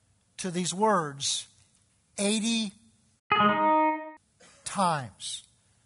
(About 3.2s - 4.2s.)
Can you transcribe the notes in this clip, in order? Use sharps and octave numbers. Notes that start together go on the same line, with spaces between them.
G#4
G#3
D#4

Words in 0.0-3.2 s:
to these words 80